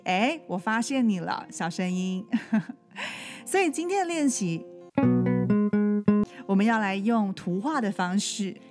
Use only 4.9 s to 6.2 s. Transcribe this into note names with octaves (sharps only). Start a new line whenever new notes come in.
C#4
B1 B2 F#3 B3
B3
G#3
G#3
G#3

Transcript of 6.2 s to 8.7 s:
我们要来用图画的方式。